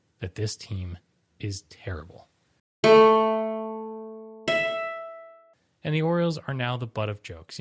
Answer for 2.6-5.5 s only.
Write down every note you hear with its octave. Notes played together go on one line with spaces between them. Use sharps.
A3
E5